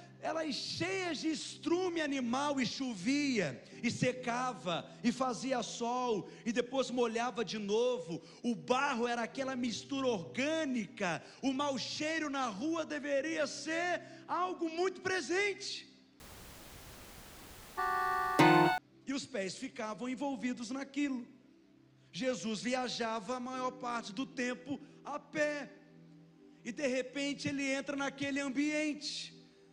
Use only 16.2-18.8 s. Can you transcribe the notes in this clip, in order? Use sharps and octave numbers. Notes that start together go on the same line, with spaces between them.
F#4 G4 A5
D#3 F3 D#4 F4 F#5 A5